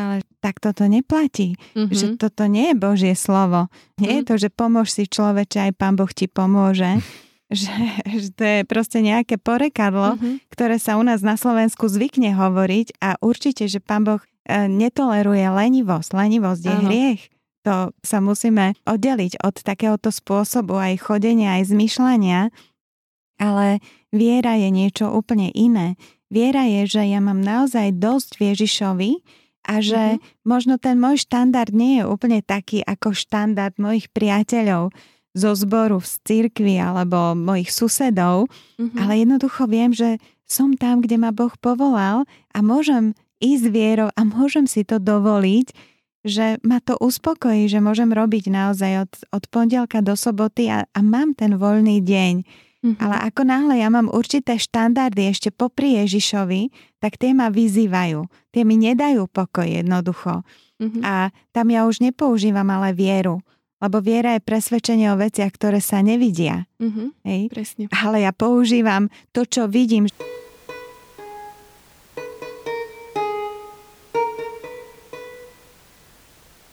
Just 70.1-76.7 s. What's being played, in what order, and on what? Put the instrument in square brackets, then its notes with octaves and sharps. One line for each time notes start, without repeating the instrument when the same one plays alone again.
[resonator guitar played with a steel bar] B4
B4
G#4
B4
B4
A#4
G#4
A#4
A#4
B4
B4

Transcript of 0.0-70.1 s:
ale takto to neplatí. Mhm. Že toto nie je Božie slovo. Nie je Mhm. to, že pomôž si človeče, aj pán Boh ti pomôže. že, že to je proste nejaké porekadlo, Mhm. ktoré sa u nás na Slovensku zvykne hovoriť a určite, že pán Boh e, netoleruje lenivosť. Lenivosť je Áno. hriech. To sa musíme oddeliť od takéhoto spôsobu aj chodenia, aj zmyšľania. Ale viera je niečo úplne iné. Viera je, že ja mám naozaj dosť Ježišovi a že možno ten môj štandard nie je úplne taký ako štandard mojich priateľov zo zboru z cirkvi alebo mojich susedov, Mhm. ale jednoducho viem, že som tam, kde ma Boh povolal a môžem ísť vierou a môžem si to dovoliť, že ma to uspokojí, že môžem robiť naozaj od, od pondelka do soboty a, a mám ten voľný deň. Mhm. Ale ako náhle ja mám určité štandardy ešte popri Ježišovi, tak tie ma vyzývajú. Tie mi nedajú pokoj jednoducho. Mhm. A tam ja už nepoužívam ale vieru. Lebo viera je presvedčenie o veciach, ktoré sa nevidia. Mhm. Hej? Presne. Ale ja používam to, čo vidím,